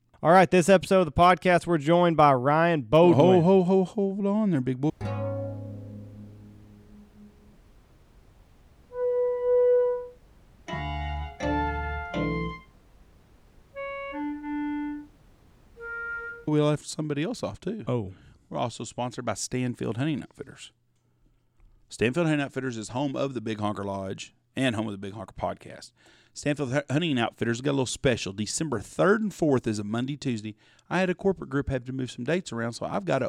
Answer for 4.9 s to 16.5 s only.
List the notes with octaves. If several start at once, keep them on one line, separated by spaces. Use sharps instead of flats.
G#2 G#3 B3 C#4 G#4
B4
D2 E4 G#4 F5 F#5 B5 A#6
A1 D2 C4 D4 A4 F5 A5 A6
B1 G#2 D3 E3 A3 C6
C#5
D4
D4
A#4